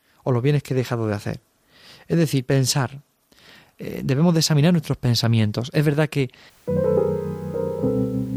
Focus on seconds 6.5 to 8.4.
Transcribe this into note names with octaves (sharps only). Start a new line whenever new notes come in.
F#2 D#3 F#3 A3 B4
C5
A4 B4
G#4 A#4
A#4 C5
C5
C#2 B2 G3 C4 A4 B4